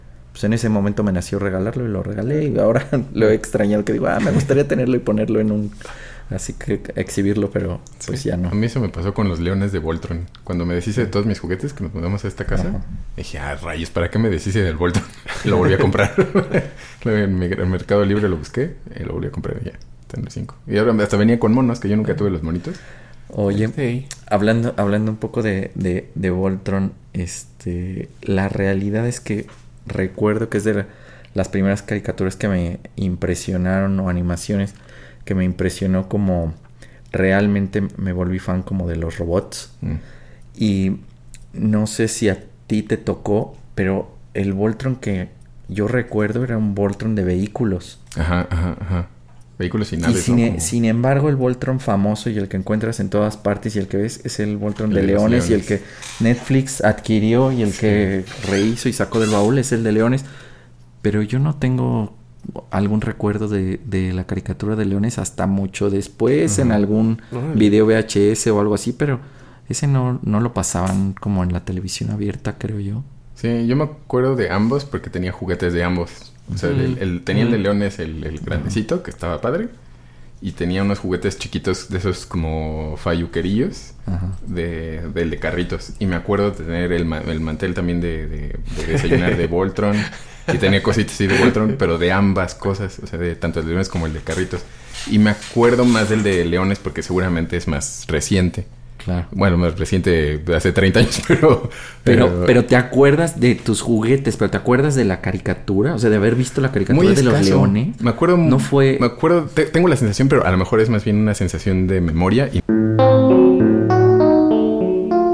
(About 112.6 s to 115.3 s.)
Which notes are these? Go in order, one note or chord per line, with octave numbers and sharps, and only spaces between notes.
A2
C4
F#3
A2
F#4
D#4
A3
F#3
F4